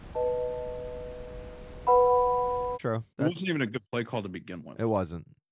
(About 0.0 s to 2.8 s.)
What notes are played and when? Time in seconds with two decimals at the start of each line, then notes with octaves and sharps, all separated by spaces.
0.15 B4 D#5 A5
1.87 B4 F#5 B5